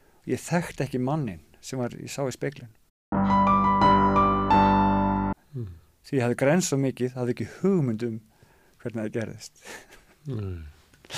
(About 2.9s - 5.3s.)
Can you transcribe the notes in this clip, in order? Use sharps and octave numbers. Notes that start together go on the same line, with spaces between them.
G1 G2 G3
B5
D6
B5
G1 G2 G3 B5
D6
G1 G2 G3 A5